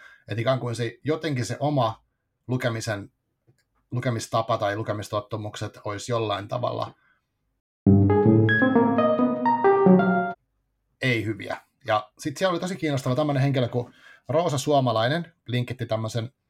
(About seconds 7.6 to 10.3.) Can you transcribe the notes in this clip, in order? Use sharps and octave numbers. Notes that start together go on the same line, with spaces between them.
G2
G#4
A2
G#6
C4
A#3
D#5
B3
A#5
G4
F#3
F5